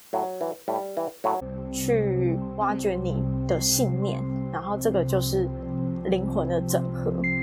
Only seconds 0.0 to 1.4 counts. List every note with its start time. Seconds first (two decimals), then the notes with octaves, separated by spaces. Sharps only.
0.13 A2 F#3
0.41 E3
0.68 A2 G3
0.97 E3
1.24 A2 F#3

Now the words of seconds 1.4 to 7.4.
去挖掘你的信念，然后这个就是灵魂的整合。